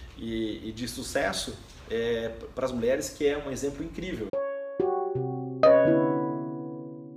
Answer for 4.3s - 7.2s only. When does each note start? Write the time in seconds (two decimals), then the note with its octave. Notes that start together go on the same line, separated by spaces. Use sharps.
4.33 C#5
4.80 F#4 G4
5.15 C3
5.63 C#4 B4 C#5 D#5
5.85 D3 B3 E4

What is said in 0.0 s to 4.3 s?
e, e de sucesso é, para as mulheres que é um exemplo incrível.